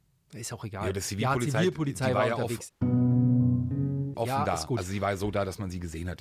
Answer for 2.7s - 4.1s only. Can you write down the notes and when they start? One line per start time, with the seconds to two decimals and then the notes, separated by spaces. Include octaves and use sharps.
2.81 F#2 B2 B3
3.11 C#3
3.40 F#2
3.71 C#3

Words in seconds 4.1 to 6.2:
offen ja, da. Also sie war so da, dass man sie gesehen hat.